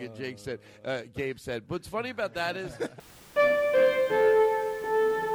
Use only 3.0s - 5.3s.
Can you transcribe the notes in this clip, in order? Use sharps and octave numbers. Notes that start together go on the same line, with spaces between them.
D5
C5
A4
A4